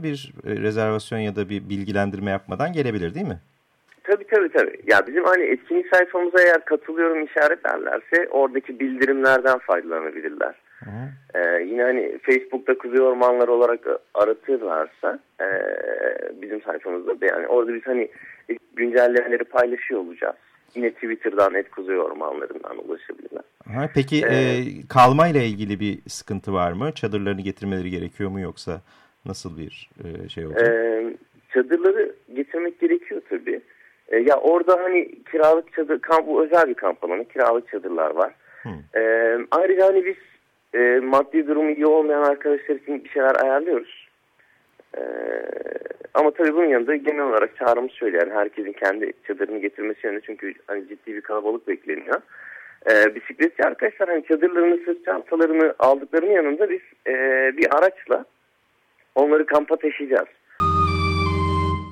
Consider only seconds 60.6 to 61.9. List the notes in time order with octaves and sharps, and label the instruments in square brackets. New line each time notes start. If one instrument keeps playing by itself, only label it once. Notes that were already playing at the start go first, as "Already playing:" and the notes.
Already playing: [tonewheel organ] F2 D#3 G3 [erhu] D#6
[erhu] D6
C6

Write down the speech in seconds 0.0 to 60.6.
Bir e, rezervasyon ya da bir bilgilendirme yapmadan gelebilir değil mi? Tabii tabii tabii. Ya bizim hani etkinlik sayfamıza eğer katılıyorum işaretlerlerse oradaki bildirimlerden faydalanabilirler. Hı. Ee, yine hani Facebook'ta Kuzey Ormanları olarak aratırlarsa e, bizim sayfamızda da yani orada biz hani güncellemeleri paylaşıyor olacağız. Yine Twitter'dan et Kuzey Ormanları'ndan ulaşabilirler. Ha, peki Ee, e, kalma ile ilgili bir sıkıntı var mı? Çadırlarını getirmeleri gerekiyor mu yoksa nasıl bir e, şey olacak? Ee, çadırları getirmek gerekiyor tabii. Ee, ya orada hani kiralık çadır, kamp, bu özel bir kamp alanı, kiralık çadırlar var. Ee, ayrıca hani biz e, maddi durumu iyi olmayan arkadaşlar için bir şeyler ayarlıyoruz. Ee, ama tabii bunun yanında genel olarak çağrımız şöyle yani herkesin kendi çadırını getirmesi yönünde çünkü hani ciddi bir kalabalık bekleniyor. Ee, bisikletçi arkadaşlar hani çadırlarını, sırt çantalarını aldıklarının yanında biz e, bir araçla onları kampa taşıyacağız.